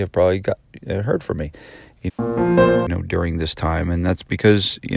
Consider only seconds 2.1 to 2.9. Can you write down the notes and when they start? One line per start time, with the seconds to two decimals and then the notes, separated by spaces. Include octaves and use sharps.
2.19 A#2
2.37 F3
2.57 A#2 C5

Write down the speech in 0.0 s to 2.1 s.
have probably got uh, heard from me, you